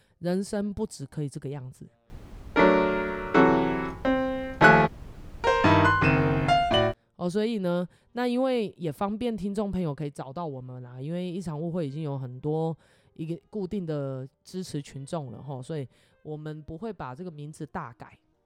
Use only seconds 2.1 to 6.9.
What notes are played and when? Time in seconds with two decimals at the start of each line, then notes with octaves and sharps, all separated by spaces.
2.56 F#3 A3 D4 A#4
3.34 C3 E3 F#3 F#4 A4
4.05 C4
4.61 D#2 F3 A3 A4 G#5 F#6
5.44 A#4 C5
5.64 G2 D#3 D#4 E4
5.84 C6 F#6
6.01 F#1 D#3 C4 D#7 E7
6.48 F5
6.71 A2 F#4 D5 F#7